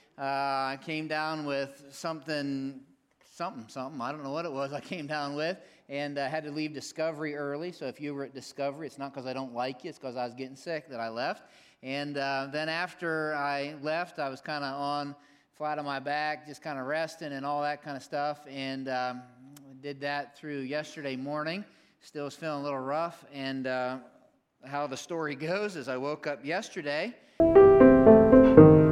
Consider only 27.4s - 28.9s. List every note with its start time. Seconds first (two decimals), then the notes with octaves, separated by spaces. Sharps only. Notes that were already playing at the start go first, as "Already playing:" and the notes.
Already playing: E4
27.55 G4
27.80 C4
28.06 A3
28.32 C4
28.57 D#3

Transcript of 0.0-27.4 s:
Uh, I came down with something something, something. I don't know what it was I came down with, and uh, had to leave Discovery early. So if you were at Discovery, it's not because I don't like you, it's because I was getting sick that I left. And uh, then after I left, I was kind of on flat on my back, just kind of resting and all that kind of stuff. And um, did that through yesterday morning. Still was feeling a little rough. And uh, how the story goes is I woke up yesterday